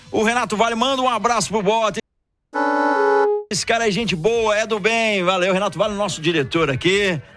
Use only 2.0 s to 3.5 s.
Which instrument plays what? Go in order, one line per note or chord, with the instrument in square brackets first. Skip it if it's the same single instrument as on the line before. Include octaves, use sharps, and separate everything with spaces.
[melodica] C#4 A4 B4 [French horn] D4
[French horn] G#4